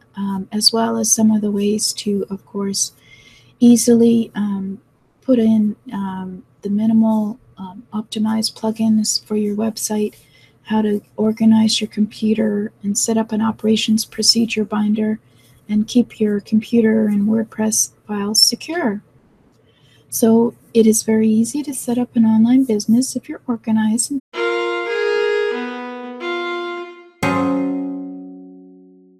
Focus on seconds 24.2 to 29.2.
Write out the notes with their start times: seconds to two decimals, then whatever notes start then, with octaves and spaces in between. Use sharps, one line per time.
24.33 F4 A#4
24.85 G#4 A#4
25.53 B3
26.20 F4
27.23 F#3 C#4 A4 C5 D#5 F5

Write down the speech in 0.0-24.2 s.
um, as well as some of the ways to, of course, easily um, put in um, the minimal um, optimized plugins for your website, how to organize your computer and set up an operations procedure binder, and keep your computer and WordPress files secure. So it is very easy to set up an online business if you're organized in